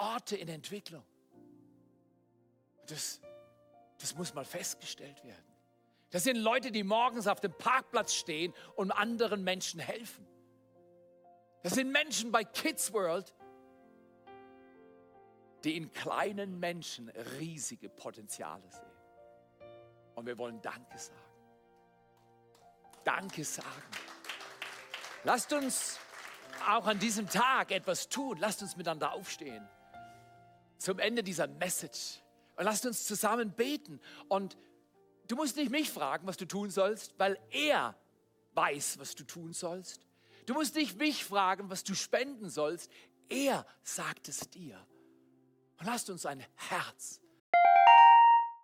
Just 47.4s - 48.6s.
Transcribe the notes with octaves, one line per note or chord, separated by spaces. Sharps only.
F5
G5
G5
A#5
A#5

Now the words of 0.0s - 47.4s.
Orte in Entwicklung. Das, das muss mal festgestellt werden. Das sind Leute, die morgens auf dem Parkplatz stehen und anderen Menschen helfen. Das sind Menschen bei Kids World, die in kleinen Menschen riesige Potenziale sehen. Und wir wollen Danke sagen. Danke sagen. Lasst uns auch an diesem Tag etwas tun. Lasst uns miteinander aufstehen. Zum Ende dieser Message. Und lasst uns zusammen beten. Und du musst nicht mich fragen, was du tun sollst, weil er weiß, was du tun sollst. Du musst nicht mich fragen, was du spenden sollst. Er sagt es dir. Und lasst uns ein Herz